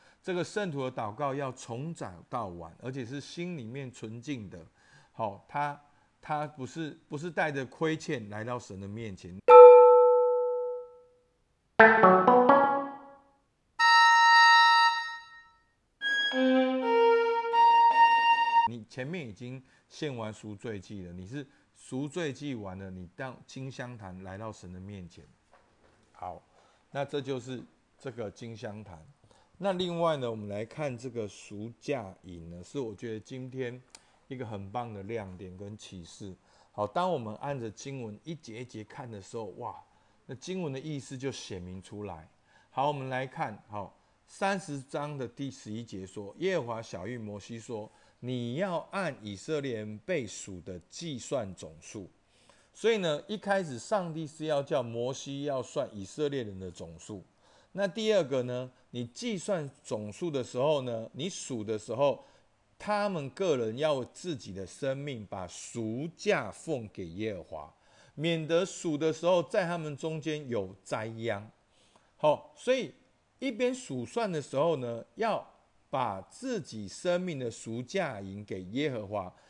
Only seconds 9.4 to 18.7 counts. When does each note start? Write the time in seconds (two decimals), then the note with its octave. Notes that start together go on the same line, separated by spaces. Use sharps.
9.48 B4 A5 E6
11.79 A3
12.03 F#3
12.27 B3
12.49 C#4
13.79 A#5 E6
16.03 G#6
16.34 C4
16.83 A#4
17.53 A#5
17.91 A#5